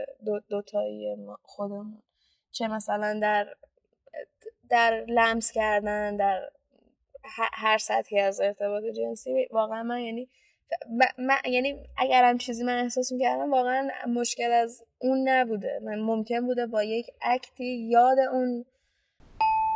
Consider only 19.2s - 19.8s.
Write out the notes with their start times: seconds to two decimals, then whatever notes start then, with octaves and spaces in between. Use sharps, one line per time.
19.41 A5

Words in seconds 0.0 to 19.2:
دو دوتایی خودمون. چه مثلا در در لمس کردن در هر سطحی از ارتباط جنسی واقعا من یعنی من یعنی اگر هم چیزی من احساس می‌کردم واقعا مشکل از اون نبوده. من ممکن بوده با یک اکتی یاد اون